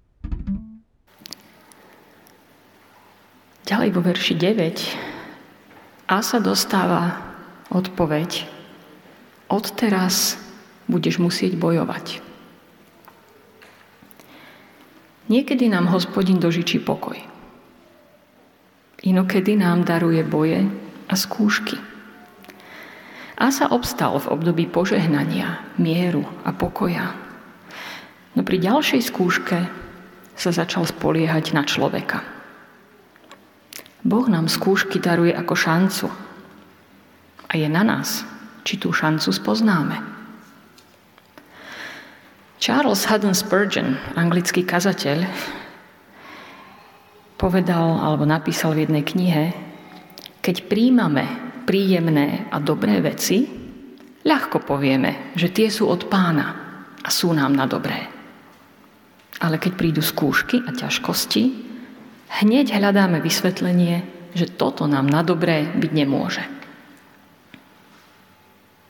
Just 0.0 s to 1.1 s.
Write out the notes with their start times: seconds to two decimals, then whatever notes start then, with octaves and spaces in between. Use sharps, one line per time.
0.24 D#4
0.32 F4
0.39 C4
0.47 G3
0.55 A3